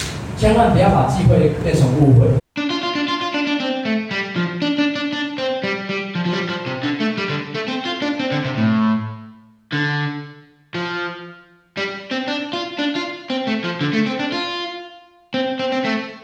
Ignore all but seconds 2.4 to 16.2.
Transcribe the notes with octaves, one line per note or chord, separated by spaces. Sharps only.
D4
F4
F4
D4
F4
F4
D4
D4
C4
A3
G3
F3
D4
D4
D4
D4
C4
G3
G3
F3
F3
G3
F3
C3
D3
A3
G3
D3
A3
C4
F4
D4
C4
D3
C3
A2
D3
F3
G3
C4
D4
F4
D4
F4
C4
A3
F3
D3
A3
C4
D4
F4
C4
C4
C4
A3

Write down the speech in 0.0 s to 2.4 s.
千万不要把机会变成误会。